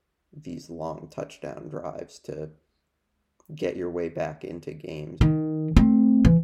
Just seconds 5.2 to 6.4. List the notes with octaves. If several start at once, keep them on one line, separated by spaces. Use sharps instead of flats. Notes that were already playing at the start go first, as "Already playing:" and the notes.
D#3
A3 C4
E3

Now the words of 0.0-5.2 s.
these long touchdown drives to get your way back into games.